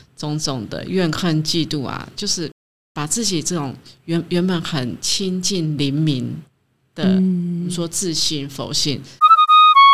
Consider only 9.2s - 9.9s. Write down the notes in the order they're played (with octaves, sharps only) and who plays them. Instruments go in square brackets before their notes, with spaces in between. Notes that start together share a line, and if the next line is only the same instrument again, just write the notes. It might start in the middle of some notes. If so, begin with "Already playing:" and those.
[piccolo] D#6
E6
D#6
D#6
C#6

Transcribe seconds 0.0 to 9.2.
种种的怨恨、嫉妒啊，就是把自己这种原原本很亲近灵明的，说自信、佛性，